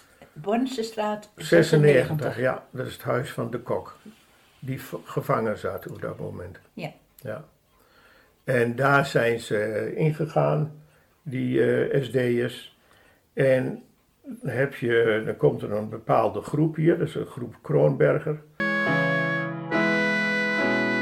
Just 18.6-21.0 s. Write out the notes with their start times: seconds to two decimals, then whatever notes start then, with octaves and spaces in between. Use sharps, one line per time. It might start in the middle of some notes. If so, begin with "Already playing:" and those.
Already playing: E3 G#3 E4 C#5
18.86 C#3 E3 C#4 E4
19.72 E3 G#3 B3 E4 B4
20.58 B2 G#3 C#4 E4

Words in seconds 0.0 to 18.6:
Bornse straat 96, ja, dat is het huis van de kok. Die gevangen zat op dat moment. Ja. Ja. En daar zijn ze ingegaan die eh SD'ers. En heb je, dan komt er een bepaalde groep hier, is een groep Kroonberger.